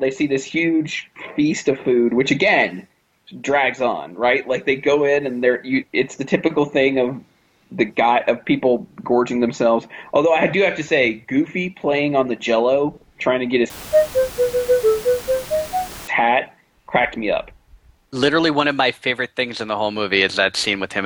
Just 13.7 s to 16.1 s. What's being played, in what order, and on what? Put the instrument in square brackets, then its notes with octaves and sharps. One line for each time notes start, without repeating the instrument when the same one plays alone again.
[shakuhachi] D#5
C5
B4
B4
B4
A4
B4
C5
D#5
F#5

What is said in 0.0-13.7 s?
They see this huge feast of food, which again drags on, right? Like they go in and they're you, it's the typical thing of the guy of people gorging themselves. Although I do have to say, Goofy playing on the Jello, trying to get his